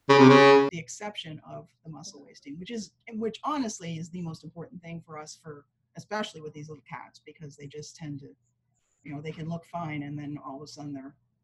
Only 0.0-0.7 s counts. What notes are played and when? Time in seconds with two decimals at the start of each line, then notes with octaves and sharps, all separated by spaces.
0.09 C#3
0.19 C3
0.29 C#3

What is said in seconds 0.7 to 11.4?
the exception of the muscle wasting, which is, which honestly is the most important thing for us for, especially with these little cats, because they just tend to you know they can look fine and then all of a sudden there